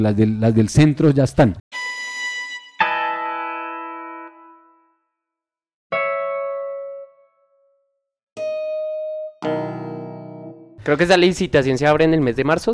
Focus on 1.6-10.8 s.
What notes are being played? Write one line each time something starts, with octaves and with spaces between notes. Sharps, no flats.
B5
E4 B4 D#5 G#5 A5
C#5 E5
D#5
B1 D#3 E4